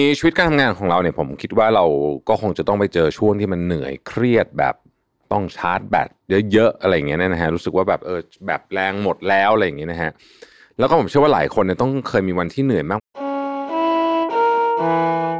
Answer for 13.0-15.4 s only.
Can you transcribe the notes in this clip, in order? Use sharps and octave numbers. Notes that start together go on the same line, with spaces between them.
C#4
E4
A#4
E3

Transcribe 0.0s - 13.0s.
ชีวิตการทำงานของเราเนี่ยผมคิดว่าเราก็คงจะต้องไปเจอช่วงที่มันเหนื่อยเครียดแบบต้องชาร์จแบตเยอะๆอะไรอย่างเงี้ยนะฮะรู้สึกว่าแบบเออแบบแรงหมดแล้วอะไรอย่างเงี้ยนะฮะแล้วก็ผมเชื่อว่าหลายคนเนี่ยต้องเคยมีวันที่เหนื่อย